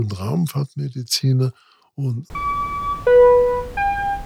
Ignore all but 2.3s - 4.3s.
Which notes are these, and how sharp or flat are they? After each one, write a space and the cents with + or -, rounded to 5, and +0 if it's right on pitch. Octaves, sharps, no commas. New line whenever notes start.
D6 -40
B4 -10
G5 +40